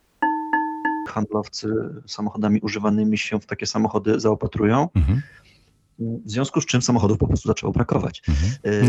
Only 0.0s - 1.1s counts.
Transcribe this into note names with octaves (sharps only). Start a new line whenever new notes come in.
D#4
D#4
D#4